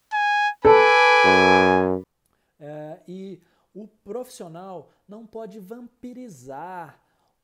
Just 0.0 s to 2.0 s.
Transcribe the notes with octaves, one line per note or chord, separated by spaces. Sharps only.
G#5
A4 B4 G#5 D6
F#2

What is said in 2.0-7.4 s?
É, e o profissional não pode vampirizar